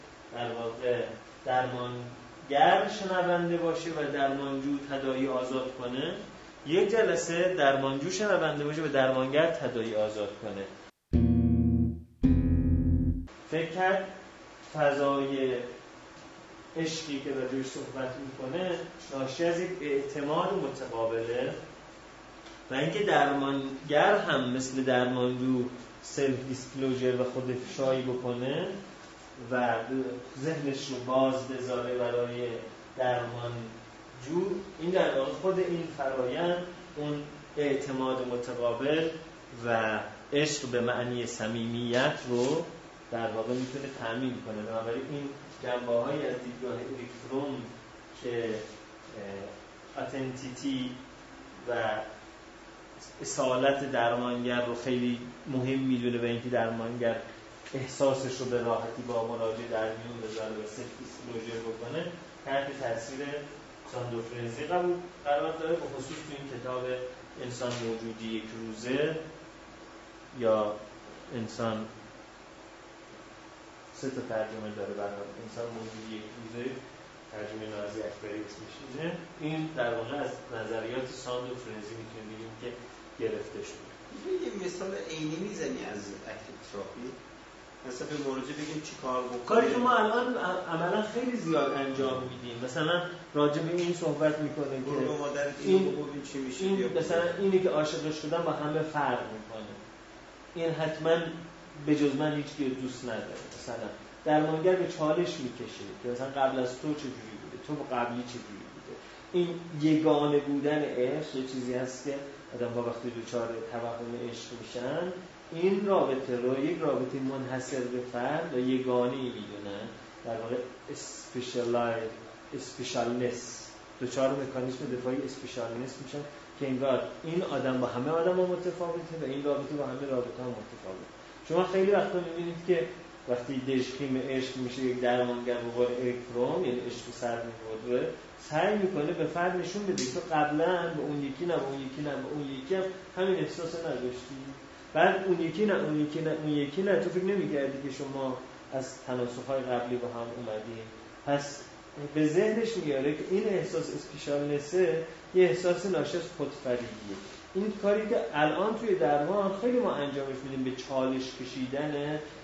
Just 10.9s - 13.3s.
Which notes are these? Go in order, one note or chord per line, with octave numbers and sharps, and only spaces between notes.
E2 A#2
F1 E2 C4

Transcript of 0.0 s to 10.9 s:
در واقع درمانگر شنونده باشه و درمانجو تدایی آزاد کنه. یک جلسه درمانجو شنونده باشه و درمانگر تدایی آزاد کنه.